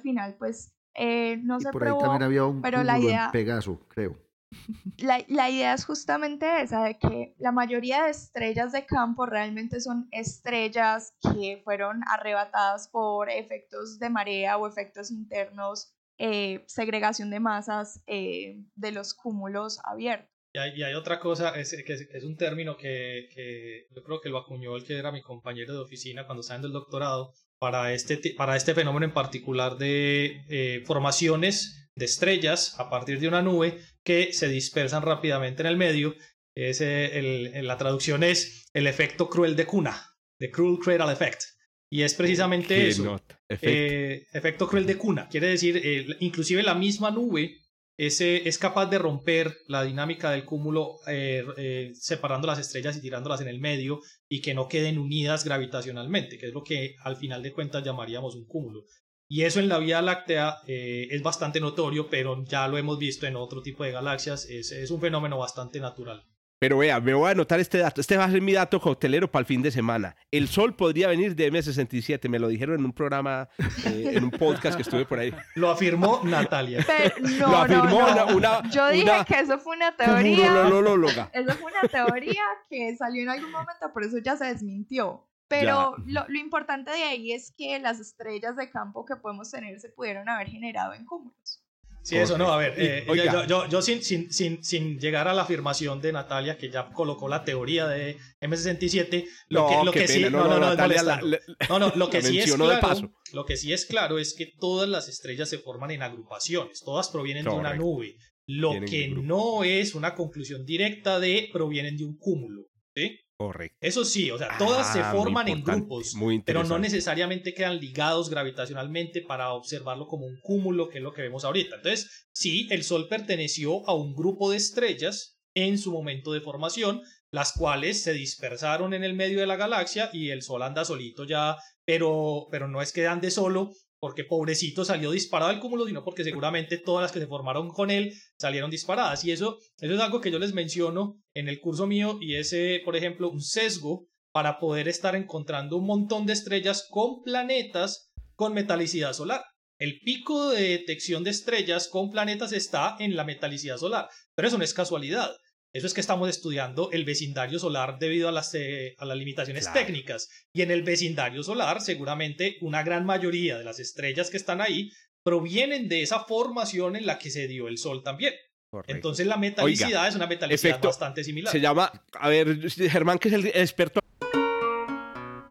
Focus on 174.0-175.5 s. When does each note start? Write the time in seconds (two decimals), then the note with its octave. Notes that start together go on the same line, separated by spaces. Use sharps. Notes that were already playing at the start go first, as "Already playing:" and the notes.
174.21 B4
174.34 C#4 A#4
174.61 A#3
174.88 C#4
175.15 B2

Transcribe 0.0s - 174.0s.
final pues eh, no y se por ahí también había un pero la idea- en Pegaso, creo. La, la idea es justamente esa, de que la mayoría de estrellas de campo realmente son estrellas que fueron arrebatadas por efectos de marea o efectos internos, eh, segregación de masas eh, de los cúmulos abiertos. Y hay, y hay otra cosa, es, que es, es un término que, que yo creo que lo acuñó el que era mi compañero de oficina cuando estaba en el doctorado, para este, para este fenómeno en particular de eh, formaciones de estrellas a partir de una nube que se dispersan rápidamente en el medio. Es, eh, el- la traducción es el efecto cruel de cuna, the cruel cradle effect. Y es precisamente eso. Eh, efecto cruel de cuna. Quiere decir, eh, inclusive la misma nube ese, es capaz de romper la dinámica del cúmulo eh, eh, separando las estrellas y tirándolas en el medio y que no queden unidas gravitacionalmente, que es lo que al final de cuentas llamaríamos un cúmulo. Y eso en la Vía Láctea eh, es bastante notorio, pero ya lo hemos visto en otro tipo de galaxias, es, es un fenómeno bastante natural. Pero vea, me voy a anotar este dato. Este va a ser mi dato coctelero para el fin de semana. El sol podría venir de M67. Me lo dijeron en un programa, eh, en un podcast que estuve por ahí. Lo afirmó Natalia. Pero, no, Lo afirmó no, no. una- una- Yo dije una que eso fue una teoría. Eso fue una teoría que salió en algún momento, por eso ya se desmintió. Pero lo, lo importante de ahí es que las estrellas de campo que podemos tener se pudieron haber generado en cúmulos. Sí, eso no, a ver, Y- eh, yo, oiga. yo- yo- yo sin, sin, sin, sin llegar a la afirmación de Natalia, que ya colocó la teoría de M67, lo No, que, lo que sí, pena, no, no, no, es Natalia la- molestando. la- No, no, lo que la sí es mencionó de claro, paso. lo que sí es claro es que todas las estrellas se forman en agrupaciones, todas provienen de una nube. Lo Vienen que no es una conclusión directa de provienen de un cúmulo, ¿sí? Correcto. Eso sí, o sea, todas se Ah, forman en grupos, Muy pero no necesariamente quedan ligados gravitacionalmente para observarlo como un cúmulo, que es lo que vemos ahorita. Entonces, sí, el Sol perteneció a un grupo de estrellas en su momento de formación, las cuales se dispersaron en el medio de la galaxia y el Sol anda solito ya, pero, pero no es que ande solo porque pobrecito salió disparado del cúmulo, sino porque seguramente todas las que se formaron con él salieron disparadas. Y eso, eso es algo que yo les menciono en el curso mío y es, eh, por ejemplo, un sesgo para poder estar encontrando un montón de estrellas con planetas con metalicidad solar. El pico de detección de estrellas con planetas está en la metalicidad solar, pero eso no es casualidad. Eso es que estamos estudiando el vecindario solar debido a las, eh, a las limitaciones Claro. técnicas. Y en el vecindario solar, seguramente una gran mayoría de las estrellas que están ahí provienen de esa formación en la que se dio el Sol también. Correcto. Entonces la metalicidad es una metalicidad efecto- bastante similar. Se llama, a ver, Germán, que es el experto